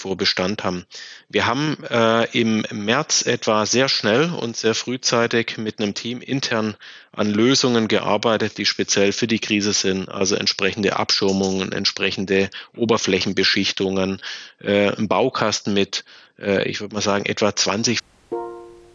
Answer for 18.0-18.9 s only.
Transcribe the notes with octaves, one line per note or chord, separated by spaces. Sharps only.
F4 A#4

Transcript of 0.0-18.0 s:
vor Bestand haben. Wir haben äh, im März etwa sehr schnell und sehr frühzeitig mit einem Team intern an Lösungen gearbeitet, die speziell für die Krise sind, also entsprechende Abschirmungen, entsprechende Oberflächenbeschichtungen, äh, ein Baukasten mit äh, ich würde mal sagen, etwa 20